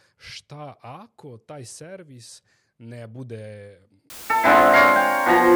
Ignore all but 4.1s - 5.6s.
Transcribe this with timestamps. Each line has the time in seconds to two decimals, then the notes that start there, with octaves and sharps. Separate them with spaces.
4.30 A4
4.44 D3 G#3 C4 E4
4.72 C#5 F5 A#5
4.96 G5
5.26 B2 F3 A#5